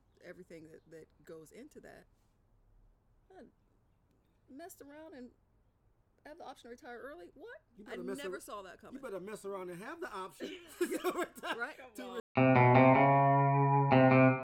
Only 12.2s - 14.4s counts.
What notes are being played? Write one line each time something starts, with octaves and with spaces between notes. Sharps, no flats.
C3
B2
C3
C#3
C3
C3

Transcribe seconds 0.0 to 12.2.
everything that, that goes into that, I messed around and have the option to retire early. What? You I never ar- saw that coming. You better mess around and have the option to retire, Right? to on.